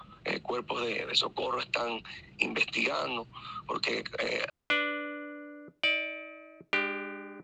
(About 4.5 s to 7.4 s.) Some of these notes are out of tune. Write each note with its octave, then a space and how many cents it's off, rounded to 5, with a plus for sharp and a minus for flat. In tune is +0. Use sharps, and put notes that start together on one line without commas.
D4 +0 B4 +0
D#4 +35 D5 +0
G#3 -25 D4 +25 G4 +0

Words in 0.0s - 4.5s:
eh, cuerpos de, socorro están investigando, porque eh,